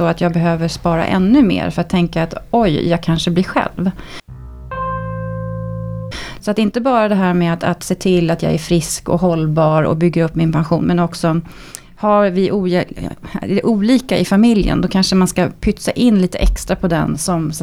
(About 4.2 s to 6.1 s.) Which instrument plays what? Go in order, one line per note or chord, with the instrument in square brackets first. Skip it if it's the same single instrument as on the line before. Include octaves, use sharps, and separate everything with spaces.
[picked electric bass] B1
[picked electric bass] A1 [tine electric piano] C5